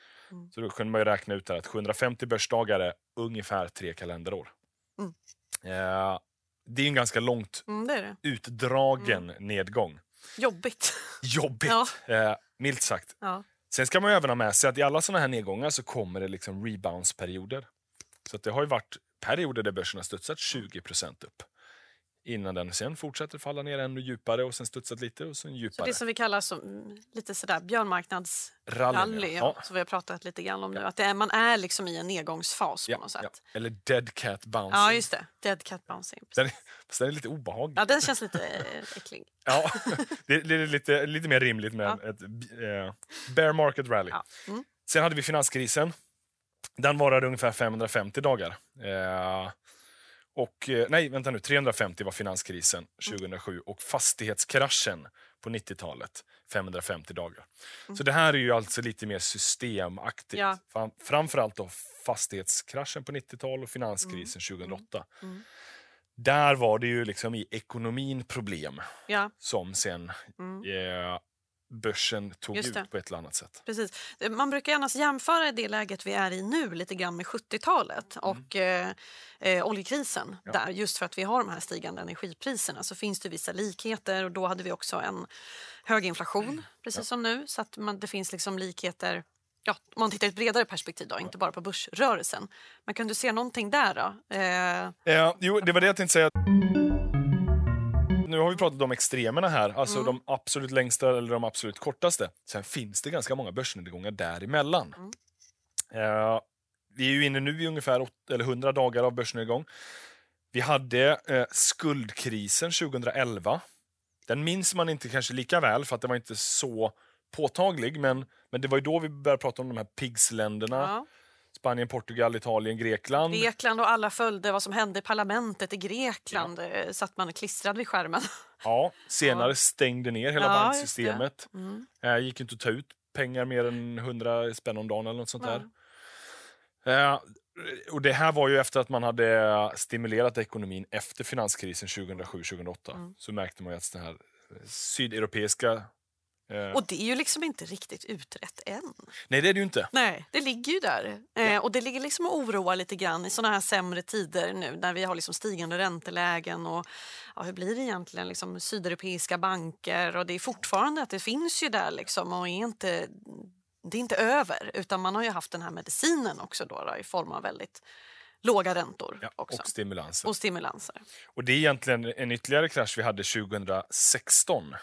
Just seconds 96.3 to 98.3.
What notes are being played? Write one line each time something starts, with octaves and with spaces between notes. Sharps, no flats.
F#2
G3
F#3
D4
E1
C#3
F#3
D2
A#2
D2
F#3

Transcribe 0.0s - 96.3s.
Mm. Så då kunde man ju räkna ut att 750 börsdagar är ungefär tre kalenderår. Mm. Eh, det är en ganska långt Mm, det det. utdragen nedgång. Jobbigt. Jobbigt, Ja. eh, milt sagt. Ja. Sen ska man även ha med sig att i alla såna här nedgångar så kommer det liksom reboundsperioder. Så det har ju varit perioder där börsen har studsat 20% upp. Innan den sen fortsätter falla ner ännu djupare och sen studsat lite och sen Så djupare. det som vi kallar som, mm, lite sådär björnmarknads Rallyn, rally, ja. ja. som vi har pratat lite grann om nu. Att är, man är liksom i en nedgångsfas Ja, på något sätt. ja. Ja, Eller dead cat bouncing. just det. Dead cat bouncing. precis. Den, fast den är lite obehaglig. Ja, den känns lite eh, äcklig. Ja, det, är lite, lite mer rimligt med Ja. ett eh, bear market rally. Ja. Mm. Sen hade vi finanskrisen. Den varade ungefär 550 dagar. Eh, och, eh, nej, vänta nu. 350 var finanskrisen 2007 och fastighetskraschen på 90-talet 550 dagar. Så det här är ju alltså lite mer systemaktigt. Ja. Fram, framförallt då fastighetskraschen på 90-talet och finanskrisen 2008. Mm. Där var det ju liksom i ekonomin problem Ja, som sen Mm. eh, börsen tog ut på ett eller annat sätt. precis. Man brukar annars jämföra det läget vi är i nu lite grann med 70-talet och eh, eh, oljekrisen. Mm. Ja. Där, just för att vi har de här stigande energipriserna så finns det vissa likheter och då hade vi också en hög inflation precis Mm. Ja. som nu. Så att man, det finns liksom likheter Ja, om man tittar i ett bredare perspektiv, då, inte bara på börsrörelsen. Men kan du se någonting där? då? Eh, Eh, jo, det var det jag tänkte säga.